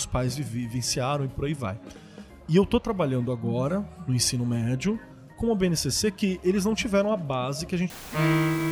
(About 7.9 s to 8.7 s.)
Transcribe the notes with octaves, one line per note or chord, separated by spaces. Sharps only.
D#3 E4